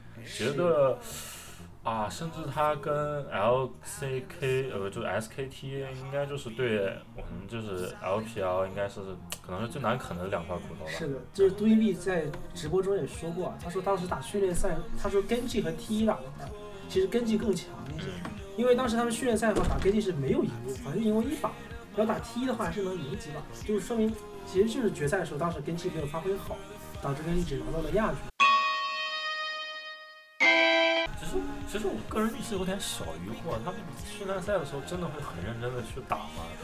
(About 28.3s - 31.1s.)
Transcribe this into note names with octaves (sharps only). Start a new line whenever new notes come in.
D#5 C#6 D#7 E7
E4 G5 C7 C#7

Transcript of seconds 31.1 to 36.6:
其实，其实我个人是有点小疑惑，他们训练赛的时候真的会很认真的去打吗？